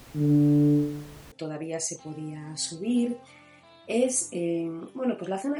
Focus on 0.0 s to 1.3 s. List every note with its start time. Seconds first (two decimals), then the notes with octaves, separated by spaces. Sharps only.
0.15 D3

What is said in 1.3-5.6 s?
todavía se podía subir, es eh, bueno, pues la zona